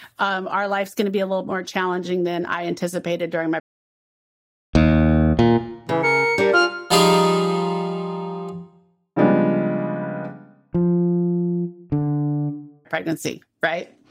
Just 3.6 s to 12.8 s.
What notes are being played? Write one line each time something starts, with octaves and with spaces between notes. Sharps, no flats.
D#2
A#2
C#3 E3
A#4 C#7
G3 D4 A#4
F4 G#4 F6
F3 G3 D#4 F4 G4 G#4
C#3 F3 G3 G#3 B3 D4
F3
D3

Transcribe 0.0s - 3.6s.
um our life's going to be a little more challenging than i anticipated during my